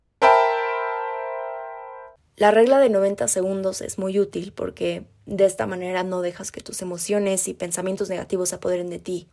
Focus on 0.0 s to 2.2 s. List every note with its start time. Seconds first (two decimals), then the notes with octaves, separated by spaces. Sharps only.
0.22 A#4 C5 E5 G5 A5 B5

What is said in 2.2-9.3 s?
La regla de 90 segundos es muy útil porque de esta manera no dejas que tus emociones y pensamientos negativos se apoderen de ti.